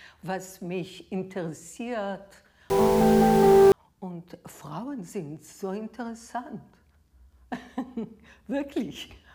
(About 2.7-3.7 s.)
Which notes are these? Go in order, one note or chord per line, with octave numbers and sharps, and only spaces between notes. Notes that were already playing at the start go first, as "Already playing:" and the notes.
Already playing: E3 G4
A3
G4
G4
G4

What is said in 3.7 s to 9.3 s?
Und Frauen sind so interessant. Wirklich